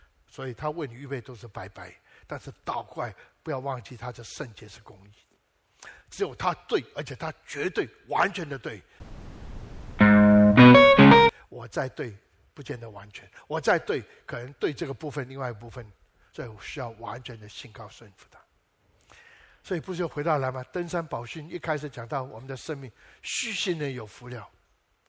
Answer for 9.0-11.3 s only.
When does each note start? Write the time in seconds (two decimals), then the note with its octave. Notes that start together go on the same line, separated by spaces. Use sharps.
10.01 G#2
10.57 B2 B3
10.75 C#5
10.99 C#3 G#3
11.11 A#4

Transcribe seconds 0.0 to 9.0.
所以他为你预备都是白白。但是倒过来，不要忘记他的圣洁是公义，只有他对，而且他绝对完全的对。